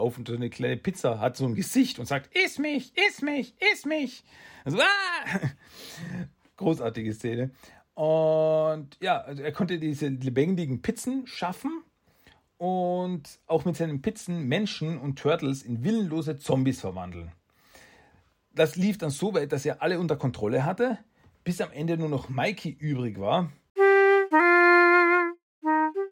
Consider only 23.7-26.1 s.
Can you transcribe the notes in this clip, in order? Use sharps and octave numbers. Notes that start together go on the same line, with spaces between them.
G4
D#4
F4
D#4
G4